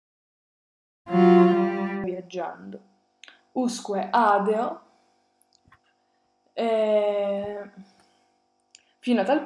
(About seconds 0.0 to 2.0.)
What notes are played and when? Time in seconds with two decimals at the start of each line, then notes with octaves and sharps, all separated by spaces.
1.10 F#3 F4
1.54 G3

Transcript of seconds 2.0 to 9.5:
viaggiando. Usque adeo eh, fino a tal